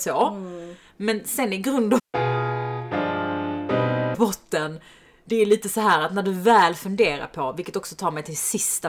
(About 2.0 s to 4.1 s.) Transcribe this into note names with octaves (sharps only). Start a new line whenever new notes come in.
B2 B3 F4 G#4
G2 F3 G#3 D4 F4
B2 G3 C4 D#4 B4